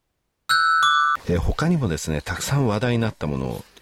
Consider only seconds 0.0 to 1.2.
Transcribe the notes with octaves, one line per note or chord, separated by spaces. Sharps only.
E6 F#6 G6
D6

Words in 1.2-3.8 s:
え他にもですねたくさん話題になったものを